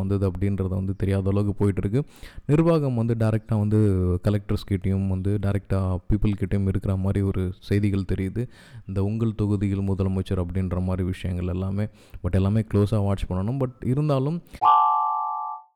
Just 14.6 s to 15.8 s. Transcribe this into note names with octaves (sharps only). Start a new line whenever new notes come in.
F#5 G#5 A5 C6 D6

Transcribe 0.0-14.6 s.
வந்தது அப்படின்றத வந்து தெரியாத அளவுக்கு போயிட்டுருக்கு. நிர்வாகம் வந்து டேரெக்டாக வந்து கலெக்டர்ஸ் கிட்டேயும் வந்து டேரெக்டாக பீப்புள்கிட்டையும் இருக்கிற மாதிரி ஒரு செய்திகள் தெரியுது. இந்த உங்கள் தொகுதியில் முதலமைச்சர் அப்படின்ற மாதிரி விஷயங்கள் எல்லாமே பட் எல்லாமே க்ளோஸாக வாட்ச் பண்ணணும். பட் இருந்தாலும்